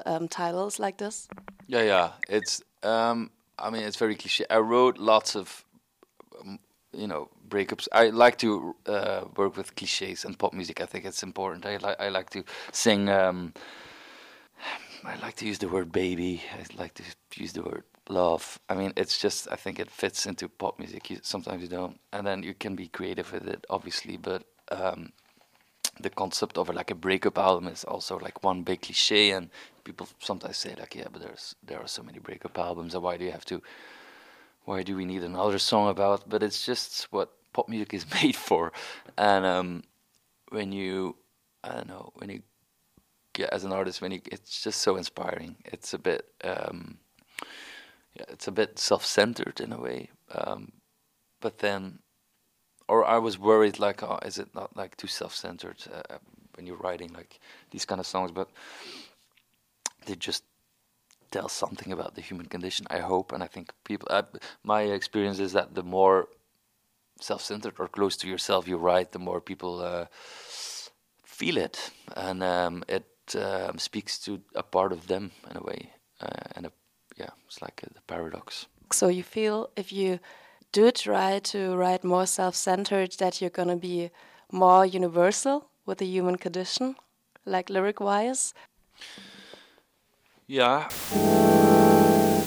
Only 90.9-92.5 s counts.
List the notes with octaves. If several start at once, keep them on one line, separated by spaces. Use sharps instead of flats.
G2 E3 G#3 A3 G5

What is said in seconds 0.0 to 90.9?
um, titles like this? Yeah, yeah. It's um, I mean, it's very cliche. I wrote lots of, um, you know, breakups. I like to uh, work with cliches and pop music. I think it's important. I like I like to sing. Um, I like to use the word baby. I like to use the word love. I mean, it's just I think it fits into pop music. You, sometimes you don't, and then you can be creative with it, obviously. But um, the concept of like a breakup album is also like one big cliche, and people sometimes say like, yeah, but there's there are so many breakup albums, and why do you have to? Why do we need another song about? But it's just what pop music is made for, and um, when you, I don't know, when you get as an artist, when you, it's just so inspiring. It's a bit, um, yeah, it's a bit self-centered in a way, um, but then or I was worried like, oh, is it not like too self-centered uh, when you're writing like these kind of songs? But they just tell something about the human condition. I hope, and I think people. Uh, my experience is that the more self-centered or close to yourself you write, the more people uh, feel it, and um, it um, speaks to a part of them in a way. Uh, and a, yeah, it's like a, the paradox. So you feel if you do try to write more self-centered that you're going to be more universal with the human condition like lyric wise yeah